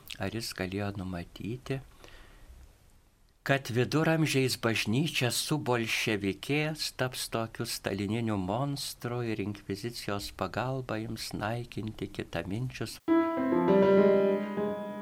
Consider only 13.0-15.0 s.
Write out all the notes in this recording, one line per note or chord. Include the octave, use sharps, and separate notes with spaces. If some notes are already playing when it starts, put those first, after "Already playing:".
E4
C4
F3
G3
G3
G#3
G#3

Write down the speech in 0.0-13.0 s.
ar jis galėjo numatyti, kad viduramžiais bažnyčia su bolševikės taps tokiu stalininiu monstru ir inkvizicijos pagalba jums naikinti kitaminčius